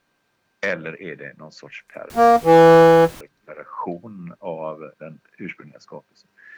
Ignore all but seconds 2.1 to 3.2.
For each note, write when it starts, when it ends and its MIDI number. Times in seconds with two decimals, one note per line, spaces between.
2.16 2.36 58
2.44 3.04 52